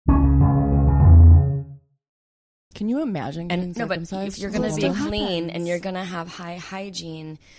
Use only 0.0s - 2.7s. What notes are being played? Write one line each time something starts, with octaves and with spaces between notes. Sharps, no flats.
C#2 C#4
C#3
C#2
C#3
C#2
C#3
E2
C#3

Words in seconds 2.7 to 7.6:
Can you imagine? And no, but if you're going to be clean and you're going to have high hygiene